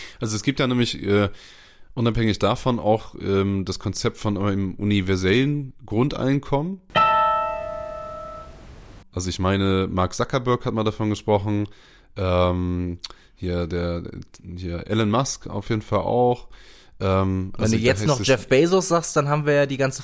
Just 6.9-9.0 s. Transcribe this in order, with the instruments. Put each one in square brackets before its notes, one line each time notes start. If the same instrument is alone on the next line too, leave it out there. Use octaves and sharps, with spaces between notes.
[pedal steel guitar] D#5 E5 A5 E6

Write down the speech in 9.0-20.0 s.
Also ich meine, Mark Zuckerberg hat mal davon gesprochen, ähm, hier der hier Elon Musk auf jeden Fall auch. Ähm, Wenn also du jetzt noch Jeff Bezos sagst, dann haben wir ja die ganze